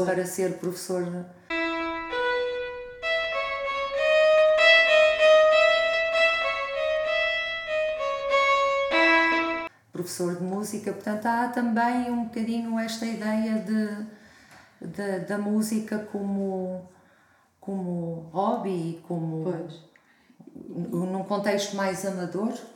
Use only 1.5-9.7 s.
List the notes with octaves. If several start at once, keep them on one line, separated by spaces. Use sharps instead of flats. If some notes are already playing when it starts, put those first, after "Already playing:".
Already playing: E4
B4
E5
C#5
C#5
D#5
E5
D#5
D#5
E5
E5
C#5
D#5
E5
D#5
C#5
C#5
E4